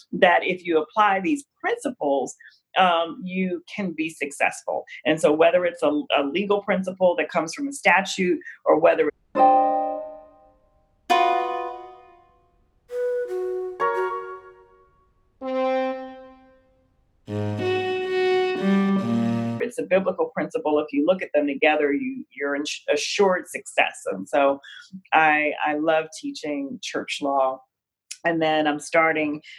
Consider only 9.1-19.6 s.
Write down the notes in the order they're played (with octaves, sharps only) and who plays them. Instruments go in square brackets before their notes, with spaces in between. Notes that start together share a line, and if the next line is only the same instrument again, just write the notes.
[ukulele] D4 C5 D#5 G5
[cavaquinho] F4 F#4 B4 D#5
[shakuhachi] B4
F#4
[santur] A#4 C#5
[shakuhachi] F#4
[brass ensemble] C4
[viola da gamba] G#2
F#4
F#4
G3
A#2